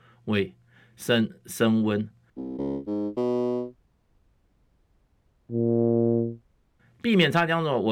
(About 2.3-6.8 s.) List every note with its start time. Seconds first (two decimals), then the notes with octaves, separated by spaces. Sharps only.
2.36 C2
2.58 C#2
2.87 G#2
3.17 B2
5.52 A#2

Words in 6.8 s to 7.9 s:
避免擦枪走火。